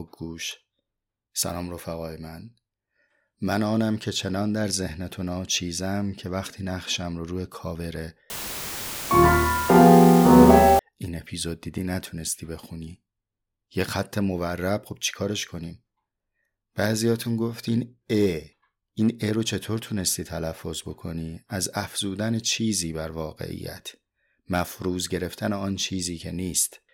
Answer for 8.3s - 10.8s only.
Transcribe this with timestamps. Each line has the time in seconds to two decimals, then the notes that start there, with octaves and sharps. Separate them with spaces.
9.11 D#1 F4 C#6
9.23 B5 F6 A6
9.69 F3 B3 G4 G#4 F5
10.24 D#2 F#3 G#3 B3
10.47 G4 C#5 E5 G5